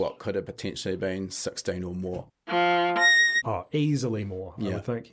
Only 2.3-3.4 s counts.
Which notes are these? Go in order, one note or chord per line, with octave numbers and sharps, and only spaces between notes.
F3
A#6